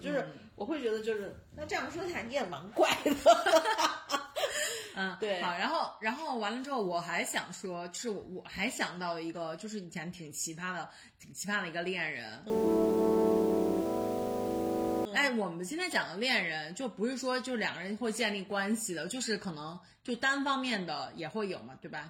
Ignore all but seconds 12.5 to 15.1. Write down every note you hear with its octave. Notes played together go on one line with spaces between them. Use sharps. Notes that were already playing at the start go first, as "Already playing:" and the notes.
Already playing: G2 F#3 A3
E4
E4
A2 G3 B3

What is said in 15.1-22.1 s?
哎，我们今天讲的恋人，就不是说就两个人会建立关系的，就是可能就单方面的也会有嘛，对吧？